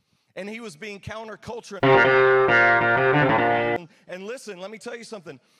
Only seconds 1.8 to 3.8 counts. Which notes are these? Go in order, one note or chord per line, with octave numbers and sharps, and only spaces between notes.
C3
A#2
C3
A#2
A#2
C3
D3
C3
A2
A#2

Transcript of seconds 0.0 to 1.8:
and he was being countercultural.